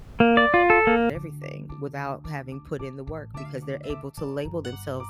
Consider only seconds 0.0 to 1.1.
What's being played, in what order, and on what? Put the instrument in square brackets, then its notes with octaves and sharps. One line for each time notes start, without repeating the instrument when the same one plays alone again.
[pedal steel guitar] A#3
D5
F4
A4
A#3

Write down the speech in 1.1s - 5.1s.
everything without having put in the work because they're able to label themselves